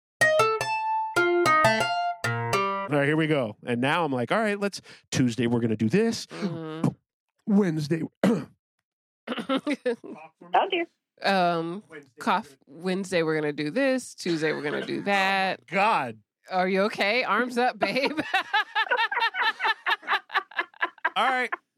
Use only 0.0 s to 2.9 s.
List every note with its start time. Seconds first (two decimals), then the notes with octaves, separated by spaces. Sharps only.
0.21 D#5
0.39 A4
0.61 A5
1.16 F4
1.46 D#4
1.64 A3
1.80 F5
2.24 A#2
2.53 G3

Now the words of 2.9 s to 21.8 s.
All right, here we go. And now I'm like, all right, let's Tuesday we're gonna do this. Mhm. Wednesday. Oh dear. um, cough. Wednesday we're gonna do this. Tuesday we're gonna do that. God. Are you okay? Arms up, babe. All right.